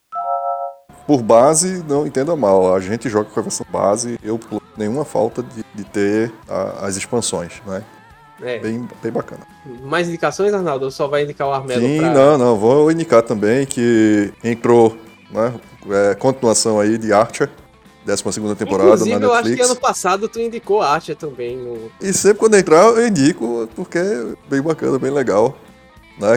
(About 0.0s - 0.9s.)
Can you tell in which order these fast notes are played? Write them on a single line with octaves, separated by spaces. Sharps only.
E6 F5 G5 A#5 C#5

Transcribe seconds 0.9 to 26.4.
por base, não entenda mal, a gente joga com a versão base, eu por nenhuma falta de, de ter a- as expansões, né? É. Bem, bem bacana. Mais indicações, Arnaldo? Ou só vai indicar o Armelo Sim, pra... não, não, vou indicar também que entrou, né, é, continuação aí de Archer, 12ª temporada Inclusive, na eu acho que Netflix. ano passado tu indicou Archer também no. E sempre quando entrar eu indico, porque é bem bacana, bem legal. Né?